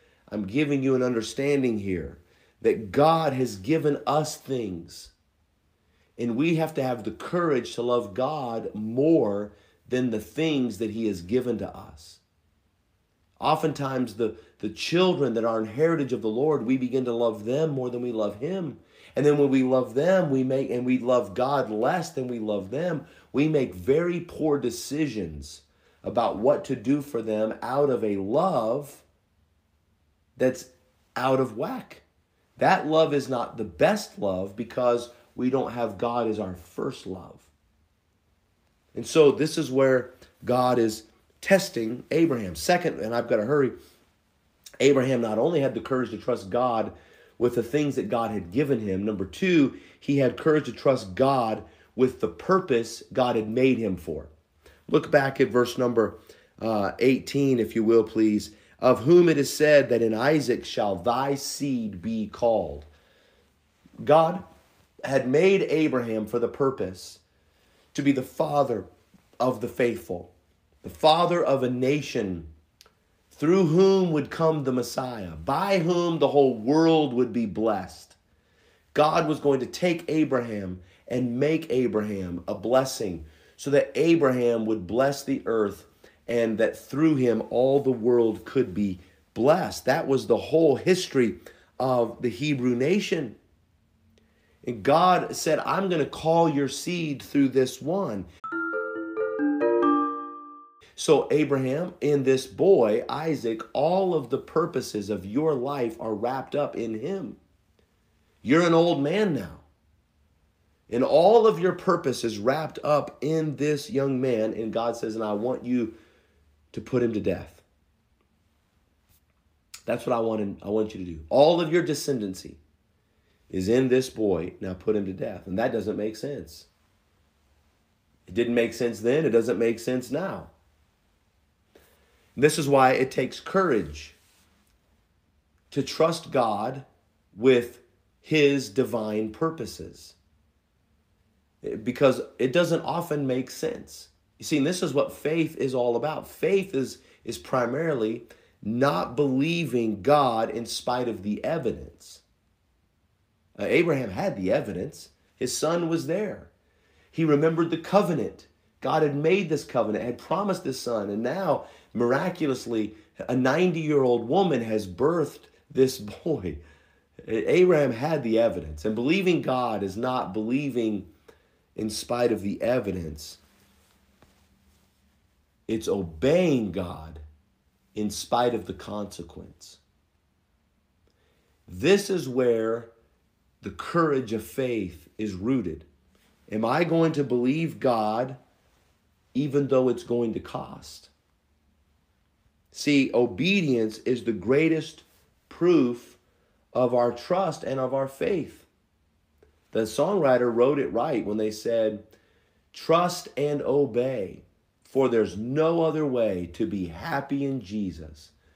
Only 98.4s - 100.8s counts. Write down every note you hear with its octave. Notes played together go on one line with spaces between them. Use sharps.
E6
E4 F6
A4 C5
E4
A4 C5
D4
F4 A#4 D5
D4 D6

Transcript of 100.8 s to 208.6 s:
So, Abraham, in this boy, Isaac, all of the purposes of your life are wrapped up in him. You're an old man now. And all of your purpose is wrapped up in this young man. And God says, and I want you to put him to death. That's what I want, I want you to do. All of your descendancy is in this boy. Now put him to death. And that doesn't make sense. It didn't make sense then, it doesn't make sense now. This is why it takes courage to trust God with his divine purposes. Because it doesn't often make sense. You see, this is what faith is all about. Faith is, is primarily not believing God in spite of the evidence. Uh, Abraham had the evidence, his son was there. He remembered the covenant. God had made this covenant, had promised this son, and now, miraculously, a 90 year old woman has birthed this boy. Abraham had the evidence, and believing God is not believing in spite of the evidence, it's obeying God in spite of the consequence. This is where the courage of faith is rooted. Am I going to believe God even though it's going to cost? See, obedience is the greatest proof of our trust and of our faith. The songwriter wrote it right when they said, Trust and obey, for there's no other way to be happy in Jesus